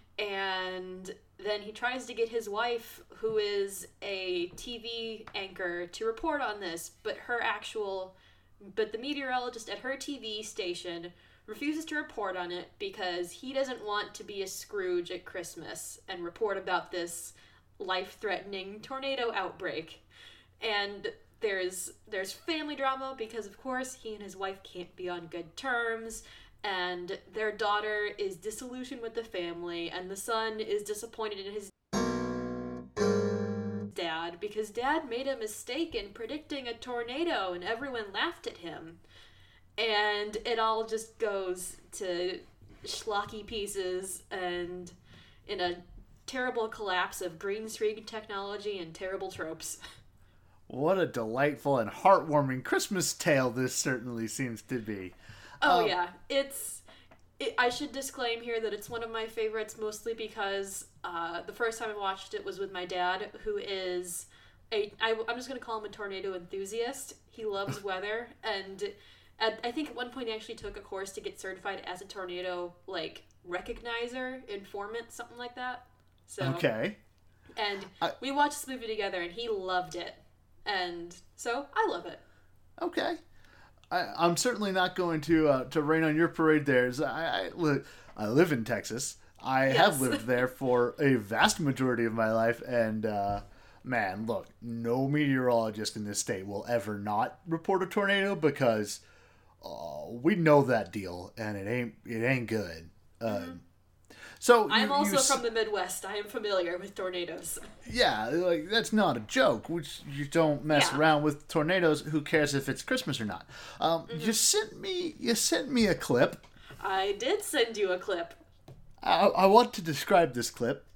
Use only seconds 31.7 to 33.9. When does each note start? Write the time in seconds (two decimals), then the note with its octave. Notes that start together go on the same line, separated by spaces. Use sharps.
31.93 B1 B2 A#3 A#5
32.97 G#2 G3 A#3